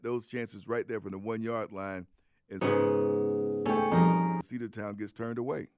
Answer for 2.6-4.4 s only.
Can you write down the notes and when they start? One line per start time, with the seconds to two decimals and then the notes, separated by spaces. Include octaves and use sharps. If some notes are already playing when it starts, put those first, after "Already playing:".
2.61 G#2 C#3 B3
3.66 A3 C#4 G5
3.91 F2 G3 D#4 A#4